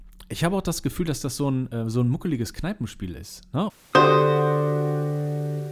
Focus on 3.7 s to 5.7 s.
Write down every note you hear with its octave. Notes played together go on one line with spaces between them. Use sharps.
D3 D4 F#4 G4 C5 D#6